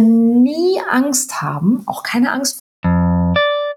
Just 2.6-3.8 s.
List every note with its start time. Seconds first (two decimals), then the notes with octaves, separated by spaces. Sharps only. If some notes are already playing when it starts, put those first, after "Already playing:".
2.84 F2
3.36 D5